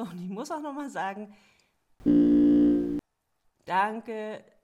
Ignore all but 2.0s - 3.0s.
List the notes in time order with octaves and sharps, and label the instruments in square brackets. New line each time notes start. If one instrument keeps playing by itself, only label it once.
[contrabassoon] A#1